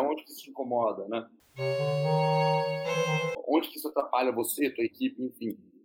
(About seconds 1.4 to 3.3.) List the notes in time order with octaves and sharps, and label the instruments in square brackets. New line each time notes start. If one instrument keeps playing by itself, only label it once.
[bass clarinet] C3 [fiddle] C#5
[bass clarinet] D3
D#3
[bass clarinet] E3 [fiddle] C5
[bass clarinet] E3
D#3
E3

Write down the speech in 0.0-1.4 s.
Aonde que isso te incomoda, né?